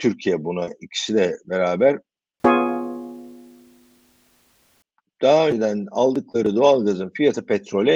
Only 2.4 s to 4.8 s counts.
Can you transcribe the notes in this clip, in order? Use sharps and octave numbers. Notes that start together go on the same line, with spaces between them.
B3 F4 G#4 C#5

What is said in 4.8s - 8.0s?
daha önceden aldıkları doğalgazın fiyatı petrole